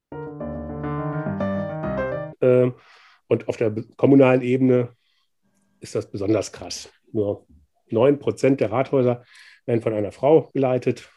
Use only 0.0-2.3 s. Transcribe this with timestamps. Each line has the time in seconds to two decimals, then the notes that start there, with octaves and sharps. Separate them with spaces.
0.12 D3 A#4
0.26 D3
0.40 D#2 D5
0.55 D#2
0.69 D3
0.83 D3
0.98 D#3
1.12 D#3
1.26 G2
1.40 G2 D5
1.55 D#3
1.69 D#3
1.83 C2 D#5
1.97 C3 C5
2.12 D#3 D5